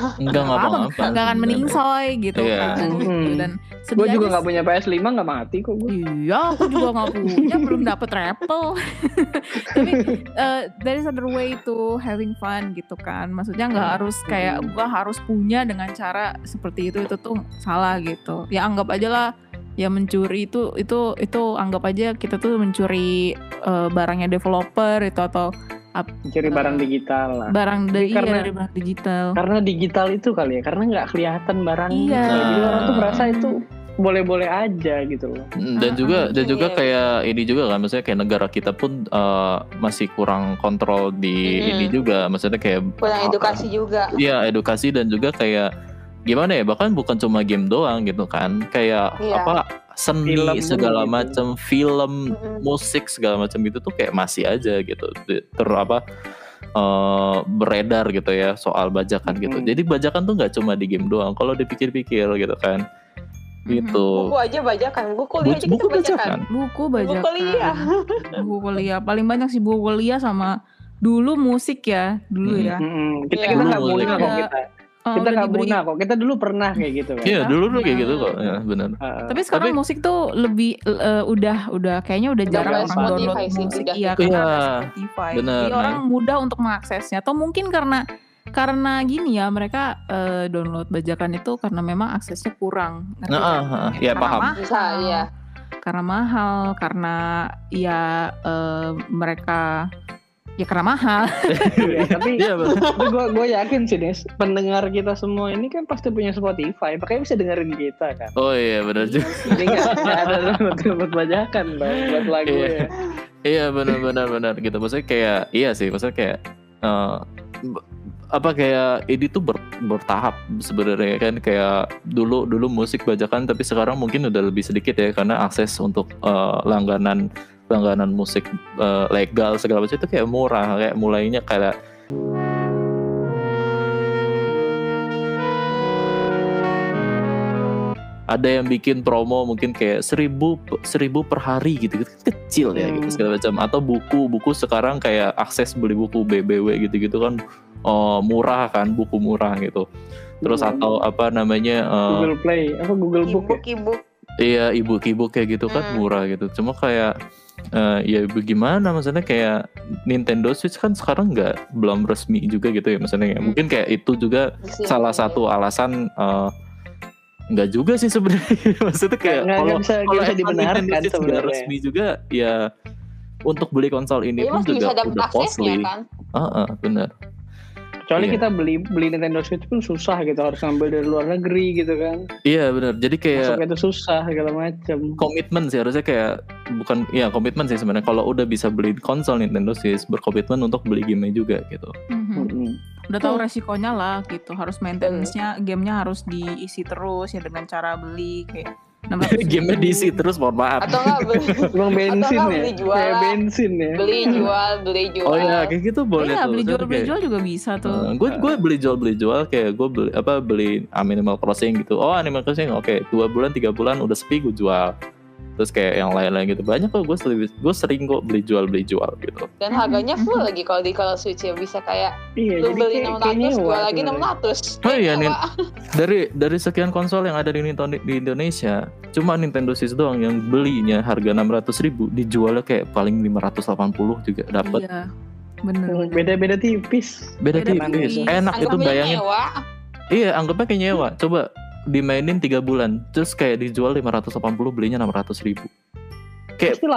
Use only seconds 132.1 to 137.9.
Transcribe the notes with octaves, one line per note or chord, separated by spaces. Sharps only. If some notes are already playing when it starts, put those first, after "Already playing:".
Already playing: C#3 F3 G#3
F#4
B2 A#3 A#4
D#3 A#3
A#4
B4
D#3 F#3 A#3
A#4
F#4
B2 G#3 D#4
C#4
B3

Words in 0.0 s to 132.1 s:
Enggak nggak nggak akan meningsoy gitu Iya. kan. Hmm. Gitu. Dan gue juga aja gak punya PS5 gak mati kok gue. Iya, aku juga nggak punya, belum dapet Apple. Tapi eh, there is other way to having fun gitu kan. Maksudnya nggak Hmm. harus kayak gua harus punya dengan cara seperti itu itu tuh salah gitu. Ya anggap aja lah ya mencuri itu itu itu anggap aja kita tuh mencuri eh, barangnya developer itu atau ap- Cari Eh, barang digital lah. barang dari iya, Karena- dari barang digital. Karena digital itu kali ya, karena nggak kelihatan barangnya. Iya. Jadi orang tuh merasa itu boleh-boleh aja gitu loh. Mm, dan Ah, juga ah, dan juga iya. kayak ini juga kan maksudnya kayak negara kita pun eh, masih kurang kontrol di Mm-mm. ini juga maksudnya kayak kurang edukasi juga Iya edukasi dan juga kayak gimana ya bahkan bukan cuma game doang gitu kan kayak Iya. apa seni Film segala gitu. macam film Mm-mm. musik segala macam itu tuh kayak masih aja gitu ter apa eh, beredar gitu ya soal bajakan gitu Mm-mm. jadi bajakan tuh nggak cuma di game doang kalau dipikir-pikir gitu kan gitu buku aja bajakan buku kuliah aja buku kita bajakan bajakan Buku buku bajakan. kuliah buku kuliah paling banyak sih buku kuliah sama dulu musik ya dulu Hmm. ya Mm-mm. Kita Iya. kita nggak mulai. kok kita. Oh, Kita nggak diberi- kok. Kita dulu pernah kayak gitu kan. Iya dulu dulu kayak gitu kok ya benar Heeh. tapi sekarang Tapi- musik tuh lebih eh, udah udah kayaknya udah jarang orang Spotify download sih, musik udah. iya karena Iya, ada Spotify benar, jadi orang mudah untuk mengaksesnya atau mungkin karena karena gini ya mereka eh, download bajakan itu karena memang aksesnya kurang Nah, ah, ah, ya, Karena paham. mahal. bisa iya karena mahal karena ya eh, mereka ya karena mahal Iya, tapi iya gue gue yakin sih Des, pendengar kita semua ini kan pasti punya Spotify, makanya bisa dengerin kita kan. oh iya benar juga Jadi nggak ada buat bajakan buat lagu Iya. ya. Iya benar-benar benar gitu. Maksudnya kayak iya sih, maksudnya kayak eh, b- apa kayak ini tuh ber- bertahap sebenarnya kan kayak dulu dulu musik bajakan tapi sekarang mungkin udah lebih sedikit ya karena akses untuk eh, langganan langganan musik eh, legal segala macam itu kayak murah kayak mulainya kayak